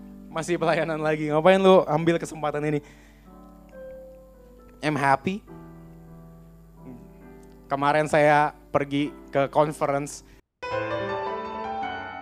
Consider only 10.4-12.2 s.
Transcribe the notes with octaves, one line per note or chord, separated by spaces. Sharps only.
B4
A2 C5
D5
G3
A5
A3 B5
A5
A3
G5
F#2 F#5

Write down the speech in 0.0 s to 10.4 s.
Masih pelayanan lagi. Ngapain lu ambil kesempatan ini? I'm happy. Kemarin saya pergi ke conference